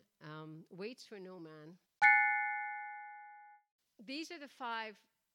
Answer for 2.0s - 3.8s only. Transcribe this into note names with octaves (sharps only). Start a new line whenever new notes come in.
G#5 F#6 A6 C7 C#7